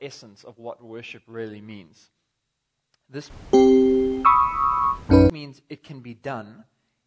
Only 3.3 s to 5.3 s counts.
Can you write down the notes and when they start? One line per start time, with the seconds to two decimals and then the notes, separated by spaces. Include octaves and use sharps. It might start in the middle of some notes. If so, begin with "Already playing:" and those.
3.53 C4 G4
4.25 B5 C#6 D#6 E6
5.09 A#1 F#2 C#4 D#4 B4